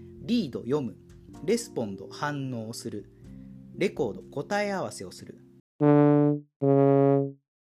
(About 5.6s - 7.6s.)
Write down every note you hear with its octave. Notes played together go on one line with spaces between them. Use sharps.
D3
C#3